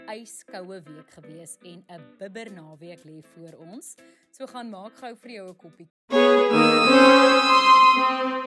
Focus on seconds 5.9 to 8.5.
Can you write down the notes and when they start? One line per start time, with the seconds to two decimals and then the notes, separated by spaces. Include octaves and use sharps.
6.11 B3 G#4 C#5
6.52 D#3 A#3 D#6 E6
6.86 C4 C#4 C5
7.48 C6
7.97 C4